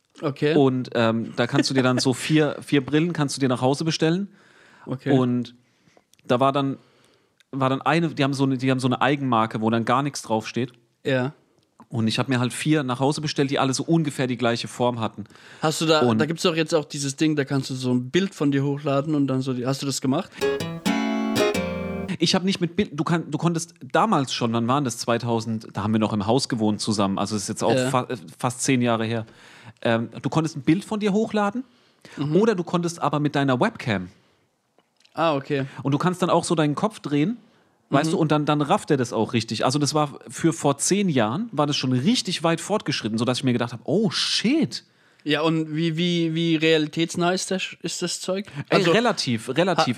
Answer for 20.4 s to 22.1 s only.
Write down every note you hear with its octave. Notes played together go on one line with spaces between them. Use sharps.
E2 C#4 G#4
E3
A3 C#4 E4 F#4 F5
B3 C4 F4 F#4 G#4 D#5
F2 G3 A#3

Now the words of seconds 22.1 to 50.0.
Ich habe nicht mit Bild, du, kann, du konntest damals schon, wann waren das? 2000, da haben wir noch im Haus gewohnt zusammen, also das ist jetzt auch Ja. fa äh, fast zehn Jahre her. Ähm, du konntest ein Bild von dir hochladen Mhm. oder du konntest aber mit deiner Webcam. Ah, okay. Und du kannst dann auch so deinen Kopf drehen, weißt Mhm. du, und dann, dann rafft er das auch richtig. Also das war für vor zehn Jahren, war das schon richtig weit fortgeschritten, sodass ich mir gedacht habe, oh shit. Ja, und wie, wie, wie realitätsnah ist das, ist das Zeug? Ey, relativ, relativ.